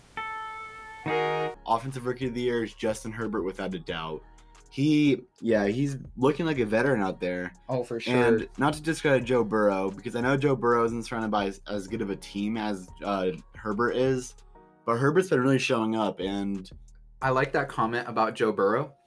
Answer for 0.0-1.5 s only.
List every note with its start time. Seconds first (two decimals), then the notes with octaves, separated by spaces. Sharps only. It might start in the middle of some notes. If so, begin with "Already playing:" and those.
0.17 A4
1.06 D#3 D#4 F#4 G#4 A#4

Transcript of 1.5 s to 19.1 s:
Offensive Rookie of the Year is Justin Herbert without a doubt. he yeah he's looking like a veteran out there. Oh, for sure. And not to discredit Joe Burrow because I know Joe Burrow isn't surrounded by as, as good of a team as uh, Herbert is, but Herbert's been really showing up and I like that comment about Joe Burrow.